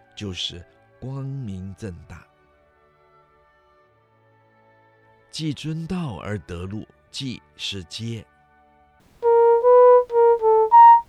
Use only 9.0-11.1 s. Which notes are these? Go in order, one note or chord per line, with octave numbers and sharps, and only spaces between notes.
A#4
B4
A#4
A4
A#5